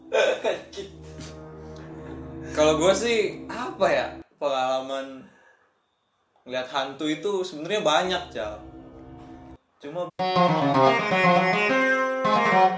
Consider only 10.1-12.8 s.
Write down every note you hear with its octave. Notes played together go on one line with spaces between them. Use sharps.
F#3
F3
D#3
C#3
C3
A#3
G#3
F#3
F3
F#3
G#3
C4
G#3
A#3
G#3
F#3